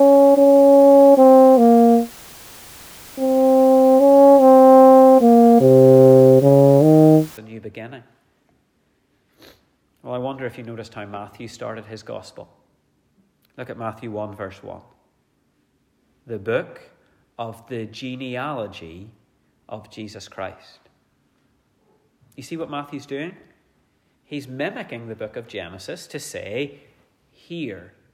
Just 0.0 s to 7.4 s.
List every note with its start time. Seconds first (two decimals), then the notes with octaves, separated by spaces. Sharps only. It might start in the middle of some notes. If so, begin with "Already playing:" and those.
Already playing: C#4
0.38 C#4
1.18 C4
1.58 A#3
3.19 C4
4.00 C#4
4.41 C4
5.21 A#3
5.61 C3
6.42 C#3
6.83 D#3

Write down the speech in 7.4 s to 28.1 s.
a new beginning. Well, I wonder if you noticed how Matthew started his gospel. Look at Matthew 1, verse 1. The book of the genealogy of Jesus Christ. You see what Matthew's doing? He's mimicking the book of Genesis to say, Here